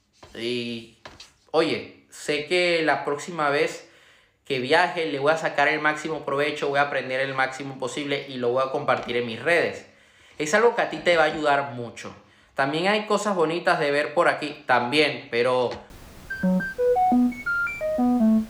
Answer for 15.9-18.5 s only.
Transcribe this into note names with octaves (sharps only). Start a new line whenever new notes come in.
G6
F#3
G6
B4
F#5
B3
C#7
F6
D7
D#5
B3
A3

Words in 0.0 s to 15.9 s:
Y oye, sé que la próxima vez que viaje le voy a sacar el máximo provecho, voy a aprender el máximo posible y lo voy a compartir en mis redes. Es algo que a ti te va a ayudar mucho. También hay cosas bonitas de ver por aquí, también, pero